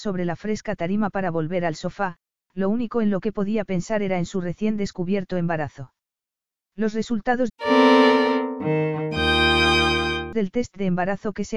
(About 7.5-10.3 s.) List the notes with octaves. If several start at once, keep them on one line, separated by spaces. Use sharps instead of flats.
B3 C4 A4 A#4 D5
D#3
D#2 F4 G5 D#6 G6